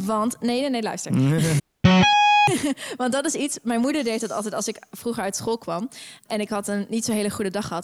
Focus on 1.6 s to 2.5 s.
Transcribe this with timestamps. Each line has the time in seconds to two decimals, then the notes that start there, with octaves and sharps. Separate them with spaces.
1.85 F#3
2.03 G#5